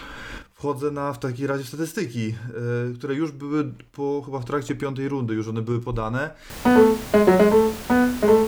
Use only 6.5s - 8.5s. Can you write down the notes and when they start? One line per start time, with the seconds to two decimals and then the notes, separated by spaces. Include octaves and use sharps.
6.65 B3
6.76 A3
7.14 G#3
7.27 F#3
7.39 G#3
7.51 A3
7.90 B3
8.23 G#3
8.28 A3